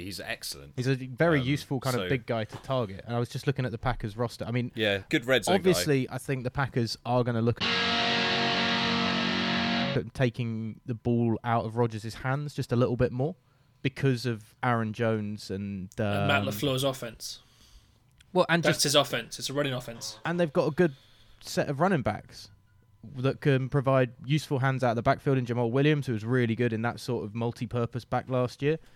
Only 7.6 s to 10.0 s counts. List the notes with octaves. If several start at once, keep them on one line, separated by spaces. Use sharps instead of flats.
F#3 A#3